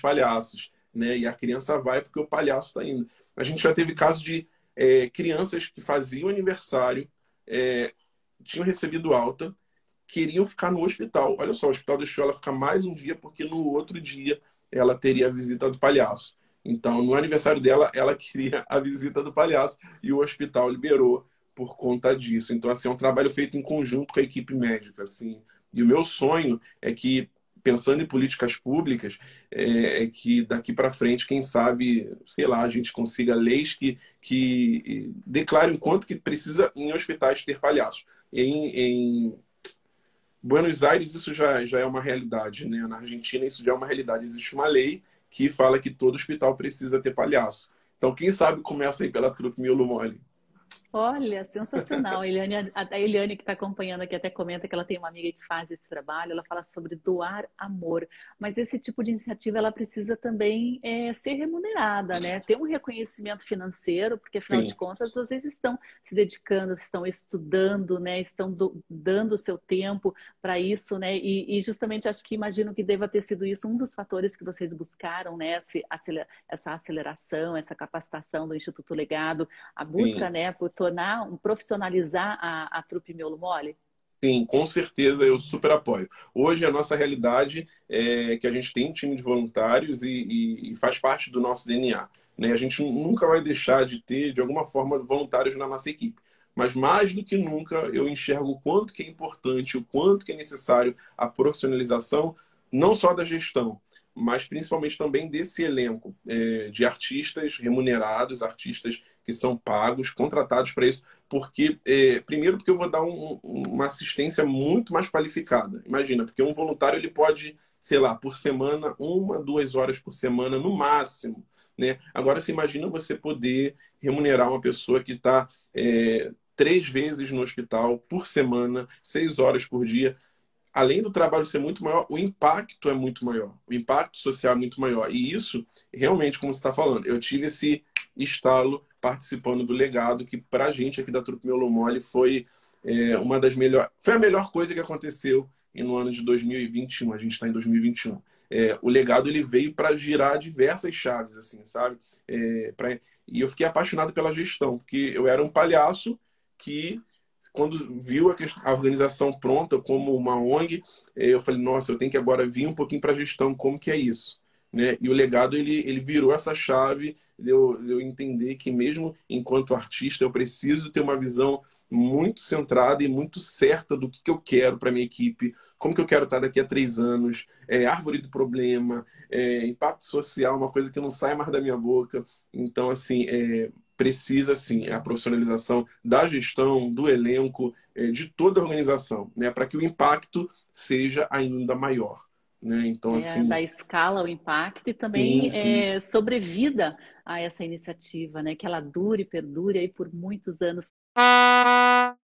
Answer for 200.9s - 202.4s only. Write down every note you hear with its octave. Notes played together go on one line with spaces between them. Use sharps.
B3
B3